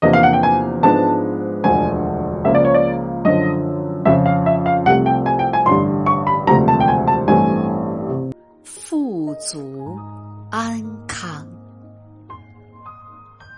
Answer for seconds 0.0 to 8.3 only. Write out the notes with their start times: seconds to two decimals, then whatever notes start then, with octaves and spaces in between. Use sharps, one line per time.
0.02 E2 C3 F3 A#3 D4 D#5
0.13 F5
0.23 F#5
0.33 G5
0.43 G#5
0.83 G#2 F3 G#3 B3 D4 A5
1.64 E1 D2 D3 F3 G#5
2.44 C#2 C#3 F3 A#3 E5
2.55 D5
2.65 C#5
2.74 D5
3.25 F#2 D3 F3 D#5
4.05 F2 C#3 F3 E5
4.26 F5
4.46 E5
4.66 F5
4.86 C2 C3 F3 A3 F#5
5.06 G5
5.26 G#5
5.39 G5
5.53 G#5
5.66 A1 G2 D3 C6
6.06 C#6
6.27 B5
6.47 E1 D2 C3 F3 A3 A#5
6.68 A5
6.80 G5
6.88 G#5
7.07 A5
7.28 A1 G2 E3 A3 C4 G#5
8.08 C3